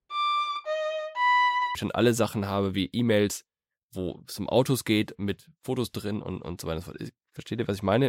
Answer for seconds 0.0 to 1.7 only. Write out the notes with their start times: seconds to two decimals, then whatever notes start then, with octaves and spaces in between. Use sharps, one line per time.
0.12 D6
0.67 D#5
1.16 B5